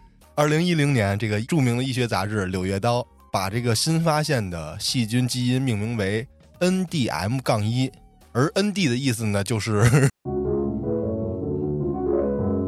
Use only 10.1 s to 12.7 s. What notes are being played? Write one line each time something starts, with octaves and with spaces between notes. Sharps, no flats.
C#2 F#4
C#2 F4 G#4
A2
A2 G#4 B4
F#2 A4 C#5
F#2
D2 F#4 A4
D2 F#4
C#2 F4
F#4
C#2
F4 G#4
C#5
G#3 G#4 B4
F#2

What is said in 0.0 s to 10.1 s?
二零一零年，这个著名的医学杂志《柳叶刀》把这个新发现的细菌基因命名为 NDM 杠一，而 ND 的意思呢，就是